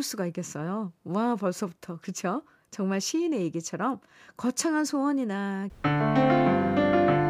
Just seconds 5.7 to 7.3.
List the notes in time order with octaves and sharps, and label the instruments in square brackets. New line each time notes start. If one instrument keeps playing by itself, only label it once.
[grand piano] D3
A3
C4
F4
G2
F3
D4
F4
D3